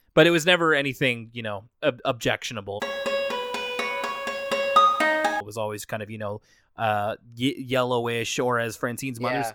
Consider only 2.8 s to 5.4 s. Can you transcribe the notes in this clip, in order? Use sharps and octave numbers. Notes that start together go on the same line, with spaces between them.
C#5
C#5
B4
B4
C#5
C#5
C#5
C#5
D#6
D#4
G#5